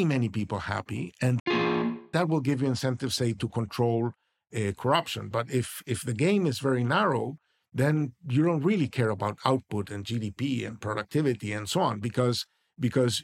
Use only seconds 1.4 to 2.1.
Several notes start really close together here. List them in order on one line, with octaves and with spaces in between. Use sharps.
F4 G#4 A#3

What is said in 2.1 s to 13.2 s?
that will give you incentives say to control uh, corruption but if if the game is very narrow then you don't really care about output and GDP and productivity and so on because because